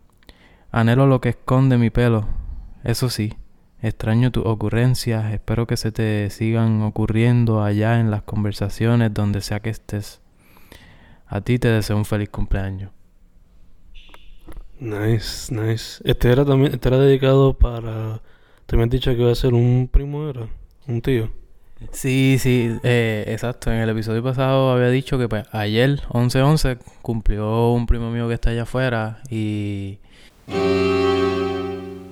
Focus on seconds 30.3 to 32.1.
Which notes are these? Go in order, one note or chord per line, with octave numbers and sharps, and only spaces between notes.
F#2 F#3 G4